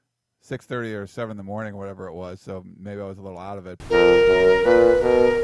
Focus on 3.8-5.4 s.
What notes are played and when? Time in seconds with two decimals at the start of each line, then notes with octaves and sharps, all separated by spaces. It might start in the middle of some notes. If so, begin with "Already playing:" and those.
3.90 F2 A#4
4.27 F#2
4.64 A#2 B4
5.01 B2 A#4